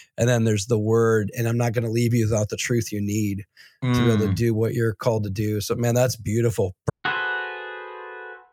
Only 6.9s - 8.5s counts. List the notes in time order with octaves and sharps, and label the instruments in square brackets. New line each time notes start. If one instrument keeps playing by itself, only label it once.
[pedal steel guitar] F#4 G#4 A4 B4 C5